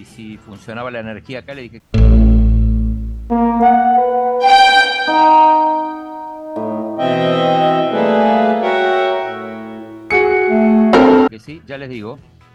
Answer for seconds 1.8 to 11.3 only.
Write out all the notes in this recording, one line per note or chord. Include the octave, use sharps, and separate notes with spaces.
A1 A2
A#3
F#5
B4
G5
D#4 F#5
A2
B2 E3 C4 D#5 E5 G5
G3 A3 A#3 G#4 A4 B4
F#4 A#4 C#5 E5 F#5 G5
A2
F#4 G#4 C#7
A3
C4 D4 A4 A#4